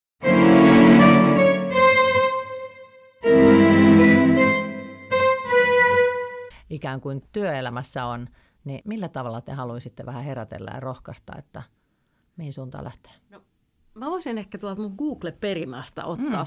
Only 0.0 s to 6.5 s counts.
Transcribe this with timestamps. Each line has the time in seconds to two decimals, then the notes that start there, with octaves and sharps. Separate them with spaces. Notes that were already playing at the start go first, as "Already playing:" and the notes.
0.24 D3 F#3 A#3 C#4 E4 C5
0.62 C#5
0.99 D5
1.37 C#5
1.74 C5
3.25 G2 E3 G#3 C4 E4 A#4
4.00 B4
4.37 C5
5.12 C5
5.50 B4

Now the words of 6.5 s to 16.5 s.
ikään kuin työelämässä on, niin millä tavalla te haluaisitte vähän herätellä ja rohkaista, että mihin suuntaan lähtee? No Mä voisin ehkä tuolta mun Google-perimästä ottaa mm.